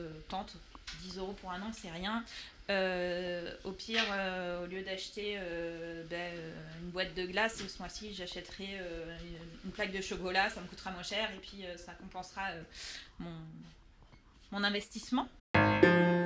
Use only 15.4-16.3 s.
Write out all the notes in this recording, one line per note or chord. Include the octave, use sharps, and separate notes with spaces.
G#1
F3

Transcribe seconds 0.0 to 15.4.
tente, 10 euros pour un an, c'est rien. Euh, au pire, euh, au lieu d'acheter euh, ben, une boîte de glace, ce mois-ci, j'achèterai une plaque de chocolat, ça me coûtera moins cher et puis ça compensera mon, mon investissement.